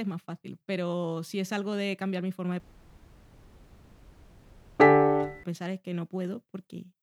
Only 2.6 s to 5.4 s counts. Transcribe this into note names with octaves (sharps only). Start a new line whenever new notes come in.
D3 G4 A4 G#5 B6